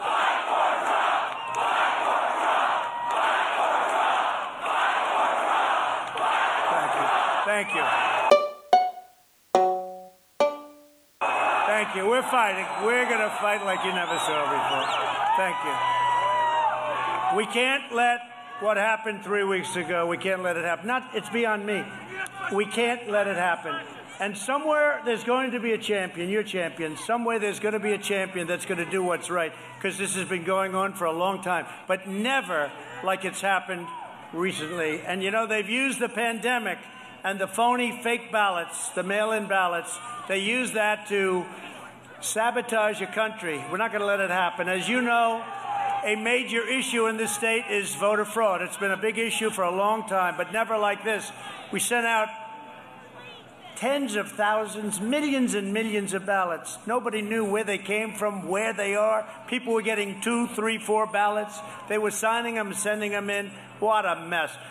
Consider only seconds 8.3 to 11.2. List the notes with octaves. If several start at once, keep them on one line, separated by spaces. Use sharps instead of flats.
D5
F#5
F#3
D4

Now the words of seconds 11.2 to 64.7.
Thank you. We're fighting. We're going to fight like you never saw before. Thank you. We can't let what happened three weeks ago, we can't let it happen. Not, it's beyond me. We can't let it happen. And somewhere there's going to be a champion, your champion. Somewhere there's going to be a champion that's going to do what's right because this has been going on for a long time, but never like it's happened recently. And you know, they've used the pandemic and the phony fake ballots, the mail in ballots, they use that to sabotage a country. We're not going to let it happen. As you know, a major issue in this state is voter fraud. It's been a big issue for a long time, but never like this. We sent out tens of thousands, millions and millions of ballots. Nobody knew where they came from, where they are. People were getting two, three, four ballots. They were signing them, sending them in. What a mess.